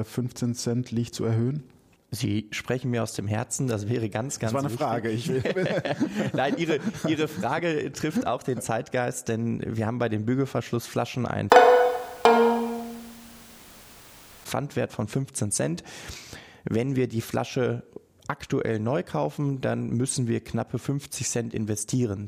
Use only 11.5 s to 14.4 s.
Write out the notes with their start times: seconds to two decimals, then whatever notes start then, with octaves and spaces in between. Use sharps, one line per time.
11.52 B4 F#5
12.25 A#3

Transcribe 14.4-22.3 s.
Pfandwert von 15 Cent. Wenn wir die Flasche aktuell neu kaufen, dann müssen wir knappe 50 Cent investieren.